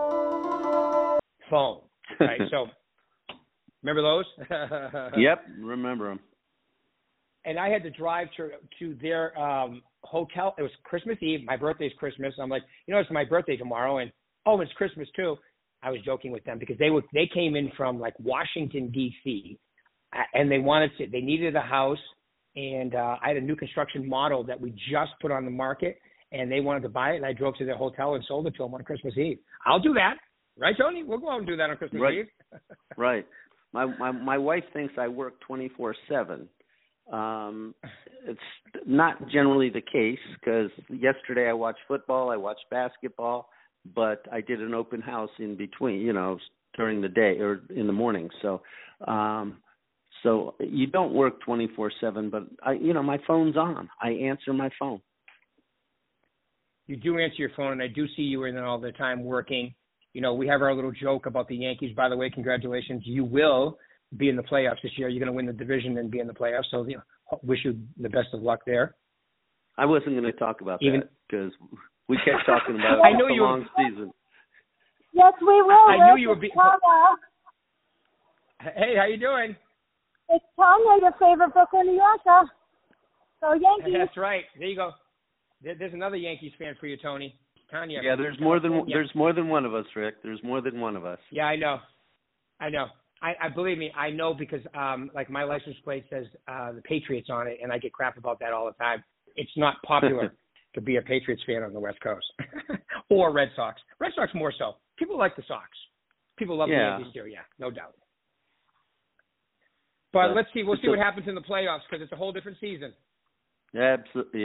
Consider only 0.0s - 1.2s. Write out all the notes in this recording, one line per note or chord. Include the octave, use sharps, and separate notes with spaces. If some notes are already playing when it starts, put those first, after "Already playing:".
Already playing: D4 B4
E4
E4
F4
E4
D4
E4
D4